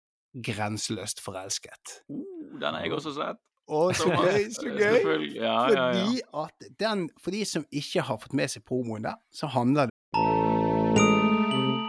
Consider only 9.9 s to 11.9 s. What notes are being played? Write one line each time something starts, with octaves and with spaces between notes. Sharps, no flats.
A1 A3 A5 A#5
G#3 D#6 D7 F7
C3 F#7